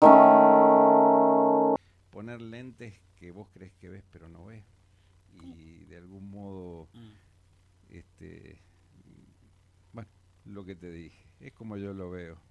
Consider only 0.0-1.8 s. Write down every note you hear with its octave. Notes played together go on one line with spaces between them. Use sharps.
D#3 A3 C#4